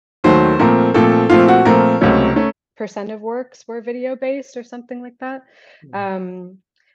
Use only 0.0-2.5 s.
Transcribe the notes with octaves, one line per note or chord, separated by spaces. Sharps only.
D#2 D#3 F#3 A3 C5
A#2 F3 A3 C4 A#4
A#2 F3 A3 C4 A4
A#2 F3 A3 C4 F4
F#4
A#2 F3 A3 C4 A#4
C#2 C3 F#3 A3 C#4
A3 C#4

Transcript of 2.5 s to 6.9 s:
percent of works were video based or something like that. Mm. Um,